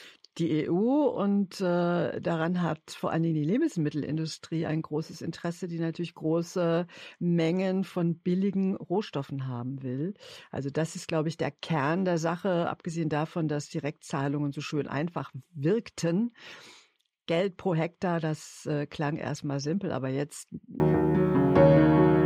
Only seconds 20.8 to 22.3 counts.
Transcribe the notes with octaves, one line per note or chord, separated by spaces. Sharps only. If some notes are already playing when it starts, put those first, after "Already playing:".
Already playing: D#2 F#3
D#2
F#3
C#3
D#2 C#5
D#3
F#3